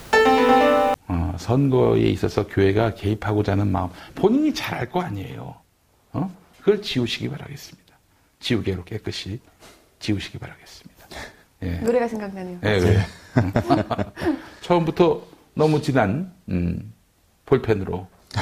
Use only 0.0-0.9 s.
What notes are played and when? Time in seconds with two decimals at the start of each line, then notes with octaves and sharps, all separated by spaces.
0.13 A4
0.25 C4
0.38 B3
0.49 C4
0.61 D4